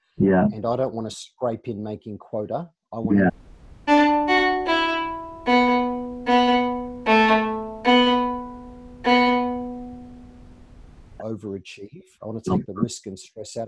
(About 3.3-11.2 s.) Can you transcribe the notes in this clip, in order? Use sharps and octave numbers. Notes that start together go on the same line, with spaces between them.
D4
F#4
E4
B3
B3
A3
B3
B3